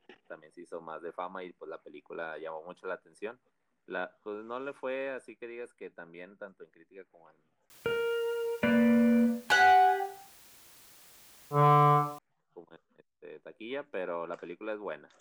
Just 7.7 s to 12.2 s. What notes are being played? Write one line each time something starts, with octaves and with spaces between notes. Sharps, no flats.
A#4
A#3 B4 D5
G4 F#5 G#5
D3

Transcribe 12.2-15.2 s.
como en este, taquilla, pero la película es buena.